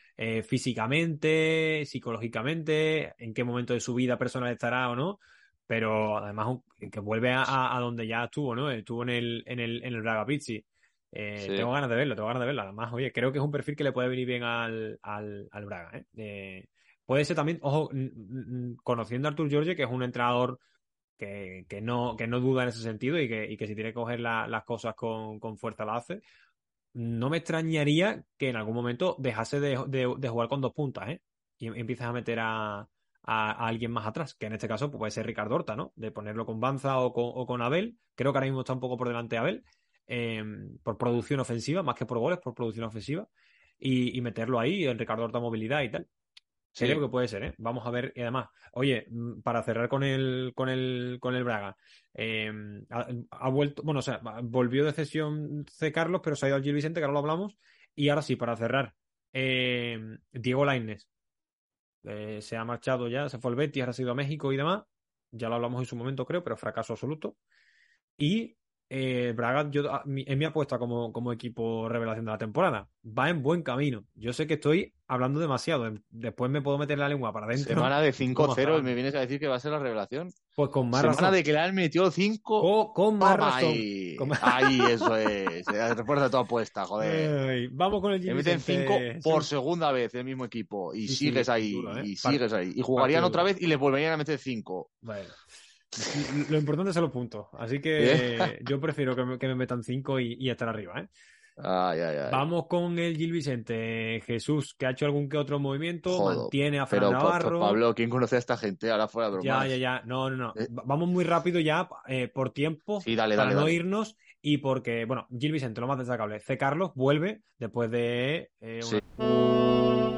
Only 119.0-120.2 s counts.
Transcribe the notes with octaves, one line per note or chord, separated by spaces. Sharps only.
B2 A3